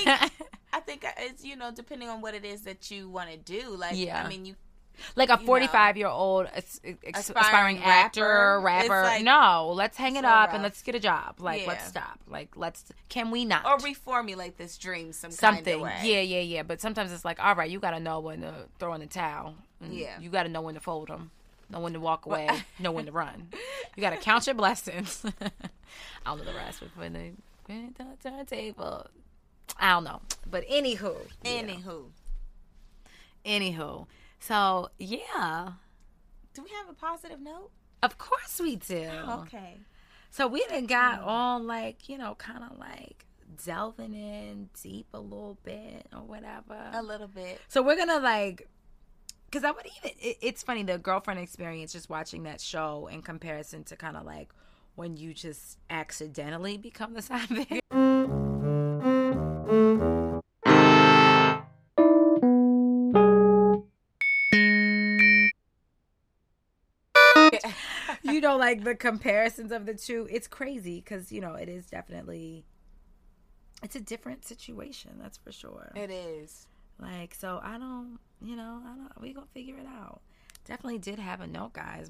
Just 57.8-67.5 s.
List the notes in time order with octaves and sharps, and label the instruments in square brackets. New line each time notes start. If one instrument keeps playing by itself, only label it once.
[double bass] C4
C#2
D3
C4
D#2
A3
E2
[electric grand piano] G#2 C3 D#3 [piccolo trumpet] A4
[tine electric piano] D#4 E4 D5
B3
C2 G3 G#4 G#5
[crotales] C#7
[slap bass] G#3 [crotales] A#6
[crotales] A#6 D7
[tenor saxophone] B4 [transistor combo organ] D5
[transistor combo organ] D#4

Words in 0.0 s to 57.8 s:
think, I think it's you know depending on what it is that you want to do. Like, Yeah. I mean, you like a know. 45 year old ex- ex- Aspiring aspiring, actor, rapper. Rapper. like no, let's hang it so up rough. and let's get a job. Like, Yeah. let's stop. Like, let's. Can we not? or reformulate this dream some Something. kind of way. Yeah, yeah, yeah. But sometimes it's like, all right, you got to know when to throw in the towel. Mm, yeah. You got to know when to fold them. Know when to walk away. know when to run. You got to count your blessings. I don't know the rest. But when they the turntable. I don't know. But anywho. yeah. Anywho, Anywho. So, yeah. do we have a positive note? Of course we do. Oh, okay. So we done got all like, you know, kind of like delving in deep a little bit or whatever. A little bit. So we're gonna like, because I would even. It, it's funny the girlfriend experience just watching that show in comparison to kind of like when you just accidentally become the side bitch.